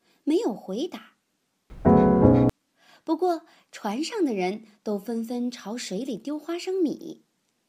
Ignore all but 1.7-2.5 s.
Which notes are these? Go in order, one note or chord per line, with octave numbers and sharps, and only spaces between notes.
D2 C#3 F#3 B3
B1 B2 G#3 C#4 C5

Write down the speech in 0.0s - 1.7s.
没有回答。